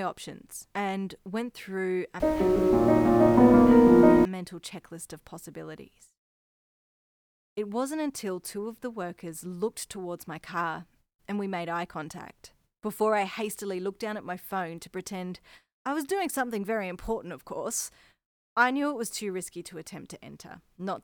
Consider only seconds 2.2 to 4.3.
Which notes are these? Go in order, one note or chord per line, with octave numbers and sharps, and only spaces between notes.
D#4
F#3
F#3
A#2
D#4
A#2
D#4
B3
A#3
A#4
F3
D#4